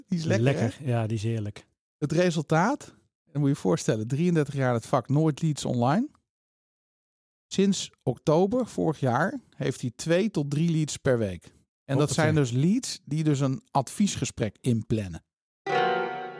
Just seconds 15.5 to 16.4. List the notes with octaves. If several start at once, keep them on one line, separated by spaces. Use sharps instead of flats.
F3 F#3 A#3 B3 G4